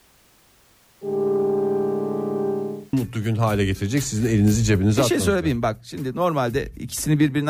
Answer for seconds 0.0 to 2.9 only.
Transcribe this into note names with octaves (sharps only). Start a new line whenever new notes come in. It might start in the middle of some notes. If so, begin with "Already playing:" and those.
A2 D3 G#3 G4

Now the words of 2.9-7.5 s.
mutlu gün hale getirecek sizin elinizi cebinize Bir şey atmanız. söyleyeyim bak şimdi normalde ikisini birbirine